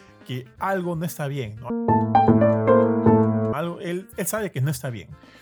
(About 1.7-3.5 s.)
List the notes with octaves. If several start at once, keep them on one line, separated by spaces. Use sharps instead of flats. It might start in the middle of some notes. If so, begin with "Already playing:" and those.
Already playing: A#3
A2 A5
G5
A2
D5
A#3 C5
A2 A4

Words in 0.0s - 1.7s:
que algo no está bien, ¿no?